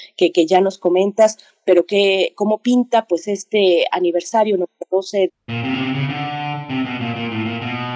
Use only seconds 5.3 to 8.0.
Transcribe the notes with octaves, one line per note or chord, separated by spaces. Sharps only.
A#2
C3
C#3
C3
C#3
D3
C3
B2
A#2
A#2
A2
A#2
B2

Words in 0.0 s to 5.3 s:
que, que ya nos comentas, pero que cómo pinta pues este aniversario número 12